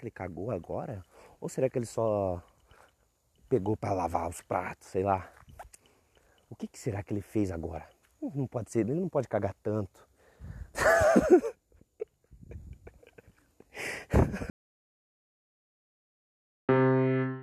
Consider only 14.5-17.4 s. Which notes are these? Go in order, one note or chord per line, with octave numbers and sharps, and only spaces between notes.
C3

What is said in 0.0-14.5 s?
ele cagou agora? Ou será que ele só pegou para lavar os pratos, sei lá? O que, que será que ele fez agora? Não pode ser, ele não pode cagar tanto.